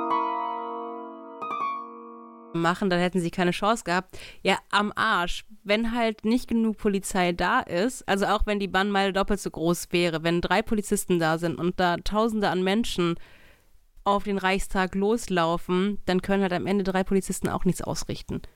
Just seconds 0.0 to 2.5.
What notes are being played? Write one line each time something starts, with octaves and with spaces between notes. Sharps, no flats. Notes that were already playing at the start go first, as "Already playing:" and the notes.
Already playing: A#3 C#4 E4 D#6
B5 C#6
D#6
D6
C#6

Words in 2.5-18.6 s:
machen, dann hätten sie keine Chance gehabt. Ja, am Arsch. Wenn halt nicht genug Polizei da ist, also auch wenn die Bannmeile doppelt so groß wäre, wenn drei Polizisten da sind und da Tausende an Menschen auf den Reichstag loslaufen, dann können halt am Ende drei Polizisten auch nichts ausrichten.